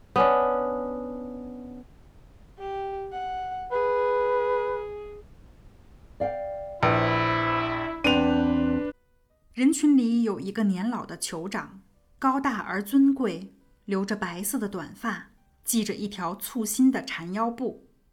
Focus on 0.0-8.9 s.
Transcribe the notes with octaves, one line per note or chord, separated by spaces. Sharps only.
B3 C#4 D4
G4
F#5
G#4 B4
D5 F5 G5
A#1 E4 B4 C5
E2 C4 D4 B4 D#7 F7